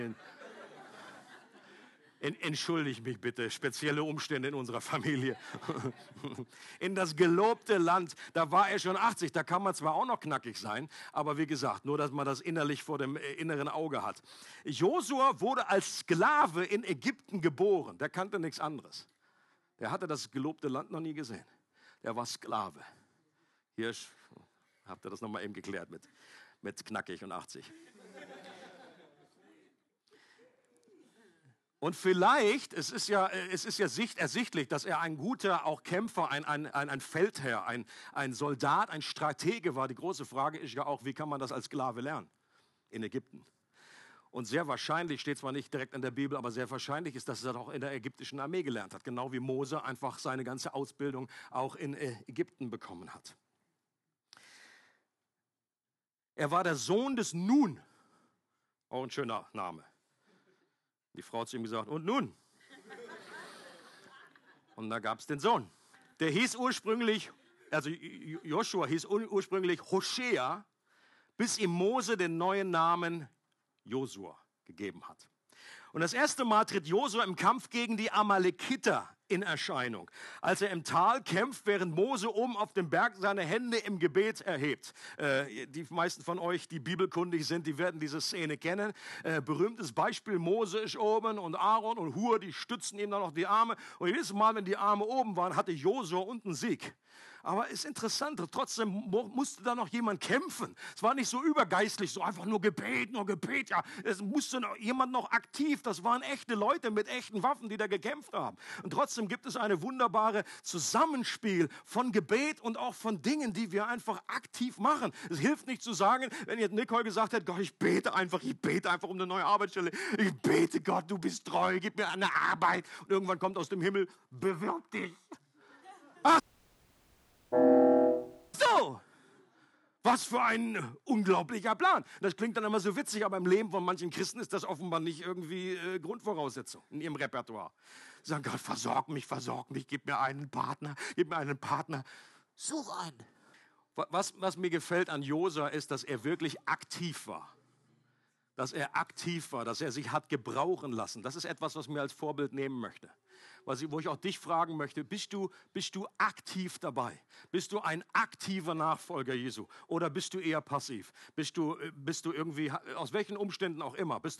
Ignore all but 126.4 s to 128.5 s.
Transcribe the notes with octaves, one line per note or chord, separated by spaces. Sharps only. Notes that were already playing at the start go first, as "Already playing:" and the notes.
B2 E3 C4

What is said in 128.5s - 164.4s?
so, was für ein unglaublicher Plan. Das klingt dann immer so witzig, aber im Leben von manchen Christen ist das offenbar nicht irgendwie äh, Grundvoraussetzung in ihrem Repertoire. Sie sagen, Gott, versorg mich, versorg mich, gib mir einen Partner, gib mir einen Partner. Such einen. Was, was mir gefällt an Josa ist, dass er wirklich aktiv war dass er aktiv war, dass er sich hat gebrauchen lassen. Das ist etwas, was mir als Vorbild nehmen möchte. wo ich auch dich fragen möchte, bist du, bist du aktiv dabei? Bist du ein aktiver Nachfolger Jesu? Oder bist du eher passiv? Bist du, bist du irgendwie, aus welchen Umständen auch immer, bist